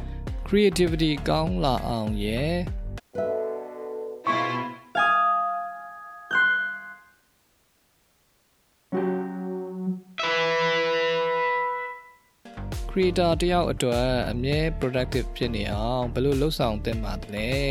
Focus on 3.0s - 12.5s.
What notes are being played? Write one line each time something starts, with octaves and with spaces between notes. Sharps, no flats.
B2 D3 B4 E5
B2 G#3 C4 E4 F4 C#6
F5 G#5 D#6
C6 F#6 G6
F#3 C#4 F#4 G4
B4 E5